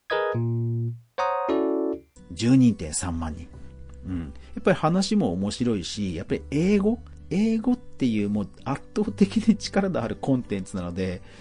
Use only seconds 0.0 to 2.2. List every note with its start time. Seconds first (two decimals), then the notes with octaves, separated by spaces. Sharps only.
0.10 G#4 A#4 B4 D#5 D#6 G#6
0.35 A#2
1.18 C5 C#5 F#5 A#5 D#6
1.49 C#4 E4 F#4 A4 D5